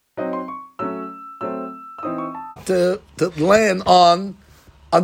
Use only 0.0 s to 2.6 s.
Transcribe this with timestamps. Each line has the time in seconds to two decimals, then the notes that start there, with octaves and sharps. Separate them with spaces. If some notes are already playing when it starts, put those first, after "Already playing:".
0.17 F#3 C4 D#4 D#5
0.33 C6
0.48 C#6
0.79 F#3 A3 C#4 E6
1.41 F#3 A3 C4 E6
1.98 E6
2.03 E3 C4 D#4 D#6
2.18 C#6
2.35 A5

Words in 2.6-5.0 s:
to, to land on, on